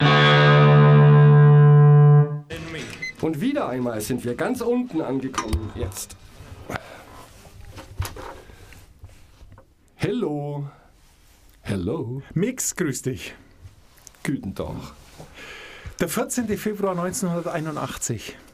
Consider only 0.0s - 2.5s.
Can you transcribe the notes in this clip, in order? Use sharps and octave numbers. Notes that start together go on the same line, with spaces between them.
D3 F#4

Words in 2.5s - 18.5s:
in me. Und wieder einmal sind wir ganz unten angekommen jetzt. Hello. Hello. Mix, grüß dich. Guten Tag. Der 14. Februar 1981.